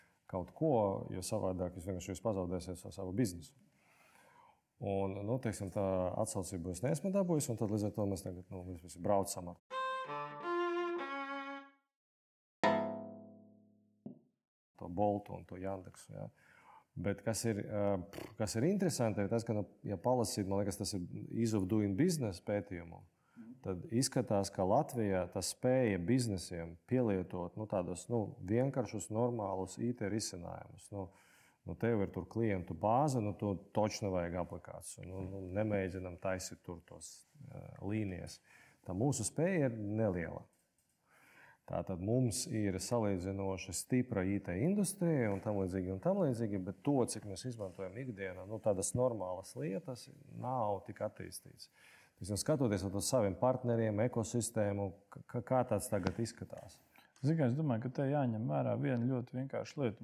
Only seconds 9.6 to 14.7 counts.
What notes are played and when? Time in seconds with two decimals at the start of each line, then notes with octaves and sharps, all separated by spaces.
9.71 C5
10.07 D3
10.42 F4
10.98 C#4
12.64 G#2 F3 B3 E4 A5 A#5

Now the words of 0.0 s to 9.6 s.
kaut ko, jo savādāk jūs vienkārši pazaudēsiet savu biznesu. Un, nu, teiksim, tā atsaucība es neesmu dabūjis, un tad līdz ar to mēs tagad nu, mēs braucam ar